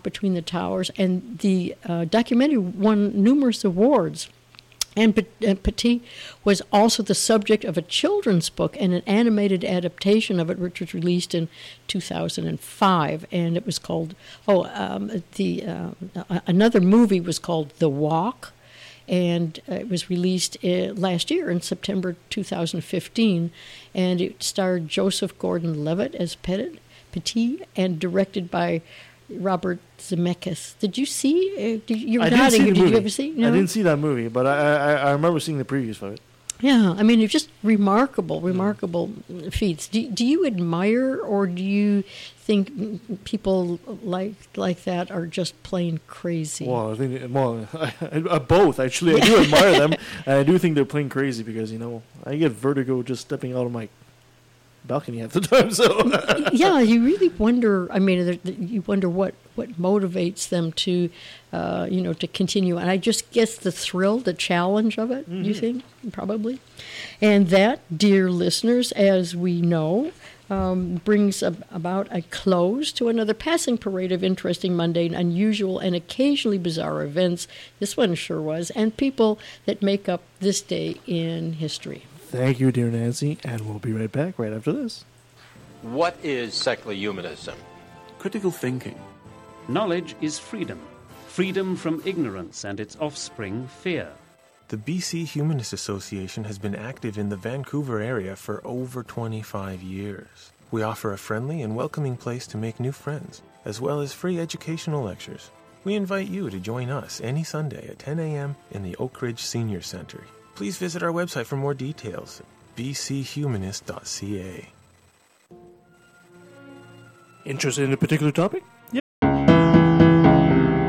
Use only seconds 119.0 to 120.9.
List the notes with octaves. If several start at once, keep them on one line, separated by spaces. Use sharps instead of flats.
C#2
E3
E3
E3
C#2
C3